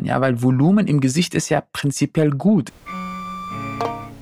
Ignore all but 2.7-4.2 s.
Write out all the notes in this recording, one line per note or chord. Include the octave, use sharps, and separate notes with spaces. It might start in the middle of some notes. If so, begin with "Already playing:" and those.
F#3 D6
A2 C#3
A#3 D#4